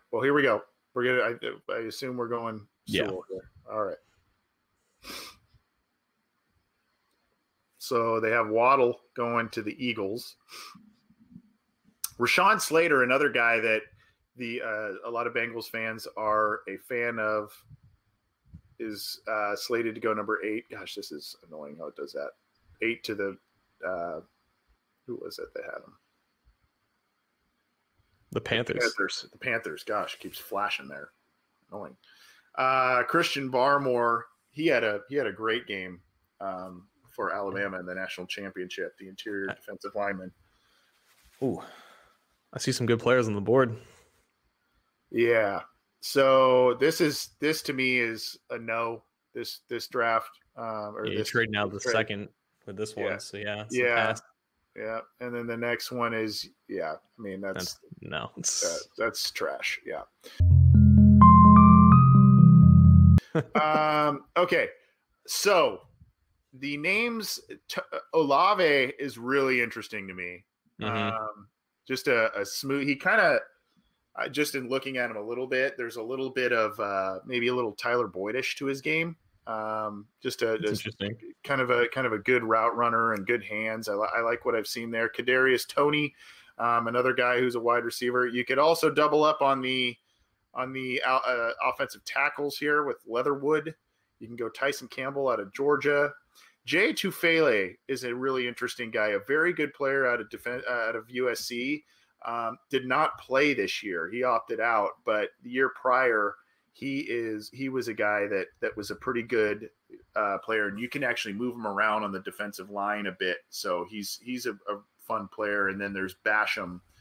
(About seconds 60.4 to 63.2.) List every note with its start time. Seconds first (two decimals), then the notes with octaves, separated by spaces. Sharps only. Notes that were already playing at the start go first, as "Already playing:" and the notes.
Already playing: F2
60.51 C3
60.75 G#3
60.98 G#3
61.21 F3 C6
61.45 G#3
61.56 D6
61.68 F3
61.92 C3 D#6
62.15 G3
62.39 E3
62.62 F2
62.85 F2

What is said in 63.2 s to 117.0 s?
um, okay, so the names t- Olave is really interesting to me. Mm-hmm. Um, just a, a smooth. He kind of uh, just in looking at him a little bit, there's a little bit of uh, maybe a little Tyler Boydish to his game. Um, just a just kind of a kind of a good route runner and good hands. I, li- I like what I've seen there. Kadarius Toney, um, another guy who's a wide receiver. You could also double up on the on the uh, offensive tackles here with Leatherwood. You can go Tyson Campbell out of Georgia. Jay Tufele is a really interesting guy, a very good player out of defense uh, out of USC. Um, did not play this year. He opted out, but the year prior, he is he was a guy that that was a pretty good uh, player, and you can actually move him around on the defensive line a bit. So he's he's a, a fun player. And then there's Basham